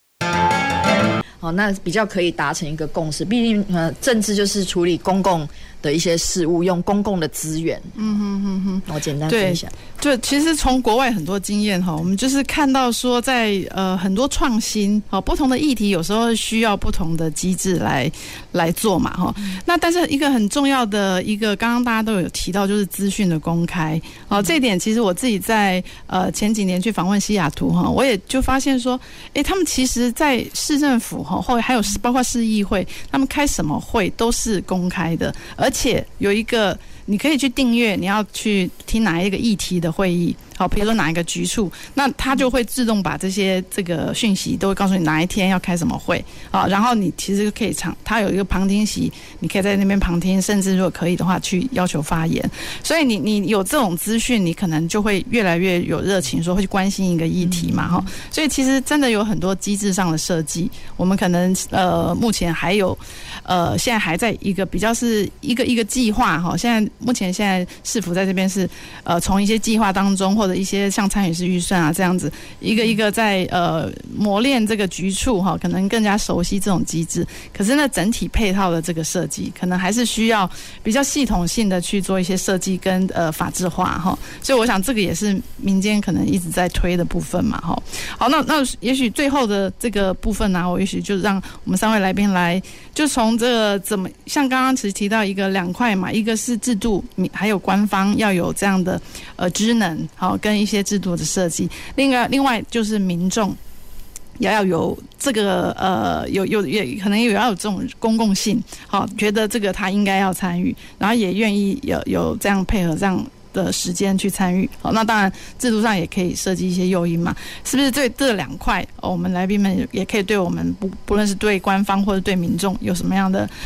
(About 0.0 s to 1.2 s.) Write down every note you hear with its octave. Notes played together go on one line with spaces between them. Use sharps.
F3
F2
C#4
F2
G3 C4 E4
A2 F3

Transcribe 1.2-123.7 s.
哦，那比较可以达成一个共识。毕竟呃，政治就是处理公共的一些事物，用公共的资源。嗯哼哼哼，我简单分享。就其实从国外很多经验哈，我们就是看到说在，在呃很多创新哦，不同的议题有时候需要不同的机制来来做嘛哈。那但是一个很重要的一个，刚刚大家都有提到，就是资讯的公开哦。这一点其实我自己在呃前几年去访问西雅图哈，我也就发现说，诶，他们其实，在市政府哈，或还有包括市议会，他们开什么会都是公开的，而而且有一个，你可以去订阅，你要去听哪一个议题的会议。好，比如说哪一个局处，那它就会自动把这些这个讯息都会告诉你哪一天要开什么会啊，然后你其实可以场，它有一个旁听席，你可以在那边旁听，甚至如果可以的话去要求发言。所以你你有这种资讯，你可能就会越来越有热情，说会去关心一个议题嘛，哈。所以其实真的有很多机制上的设计，我们可能呃目前还有呃现在还在一个比较是一个一个计划哈。现在目前现在市府在这边是呃从一些计划当中或者一些像参与式预算啊这样子，一个一个在呃磨练这个局处哈，可能更加熟悉这种机制。可是呢，整体配套的这个设计，可能还是需要比较系统性的去做一些设计跟呃法制化哈。所以我想这个也是民间可能一直在推的部分嘛哈。好，那那也许最后的这个部分呢、我也许就让我们三位来宾来，就从这个怎么像刚刚其实提到一个两块嘛，一个是制度，还有官方要有这样的呃职能好。跟一些制度的设计，另外另外就是民众也要有这个呃，有有也可能也要有这种公共性，好，觉得这个他应该要参与，然后也愿意有有这样配合这样的时间去参与，好，那当然制度上也可以设计一些诱因嘛，是不是？对这两块，我们来宾们也可以对我们不不论是对官方或者对民众有什么样的